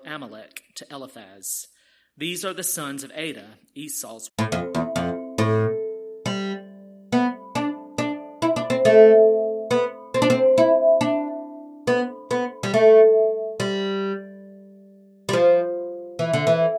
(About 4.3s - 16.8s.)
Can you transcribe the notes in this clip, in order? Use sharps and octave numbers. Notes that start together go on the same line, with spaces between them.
A2
F2
E2
F2
A2
G3
B3
D4
D4
E4
D4
C4
A3
B3
C4
D4
C4
E4
D4
B3
B3
G3
A3
G3
G3
F3
E3
D3
E3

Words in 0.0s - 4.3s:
Amalek to Eliphaz. These are the sons of Adah, Esau's